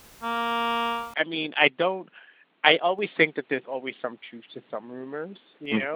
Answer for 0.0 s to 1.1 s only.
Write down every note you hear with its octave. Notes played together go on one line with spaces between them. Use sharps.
A#3